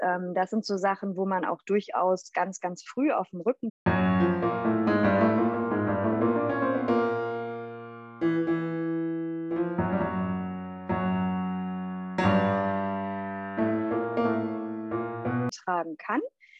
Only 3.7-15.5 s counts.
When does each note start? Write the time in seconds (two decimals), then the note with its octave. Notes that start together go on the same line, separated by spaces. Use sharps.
3.86 F#2 F#3
4.20 F3
4.42 A#2 A#3
4.64 A2 A3
4.86 G#2 G#3
5.03 G2 G3
5.20 A2 A3
5.38 A#2 A#3
5.54 A#2 A#3
5.71 G#2 G#3
5.87 G2 G3
6.04 A2 A3
6.13 B3
6.21 A#2 A#3
6.36 D4
6.49 C#4
6.62 C4
6.74 B3
6.88 A#2 A#3
8.21 E3
8.47 E3
9.51 E3
9.56 F3
9.78 F#2 F#3
9.92 G3
10.00 F#2 F#3
10.89 F#2 F#3
12.18 F#3
12.23 G2 G3
13.57 A2 A3
13.91 A#2 A#3
14.17 A#3
14.25 A2 A3
14.91 A#2 A#3
15.25 B2 B3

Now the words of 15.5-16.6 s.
tragen kann.